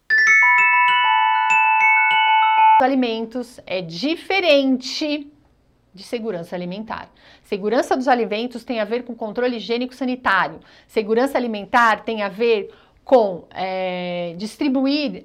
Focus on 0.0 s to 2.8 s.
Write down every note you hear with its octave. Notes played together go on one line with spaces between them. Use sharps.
A6
B6
E6 C#7
B5
E6 E7
B5
F#6 F#7
A5
A5
F#6
A5 E7
A5
A5 C#7
F#6
A5 F#7
A5
E6
A5